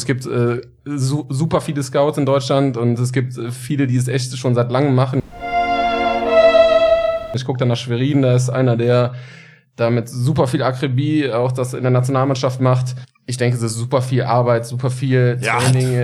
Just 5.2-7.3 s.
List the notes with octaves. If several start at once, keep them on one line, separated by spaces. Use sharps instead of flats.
A#3 C#4 F4 F5
E5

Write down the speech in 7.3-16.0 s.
Ich gucke da nach Schwerin, da ist einer, der da mit super viel Akribie auch das in der Nationalmannschaft macht. Ich denke, es ist super viel Arbeit, super viel Ja, Training.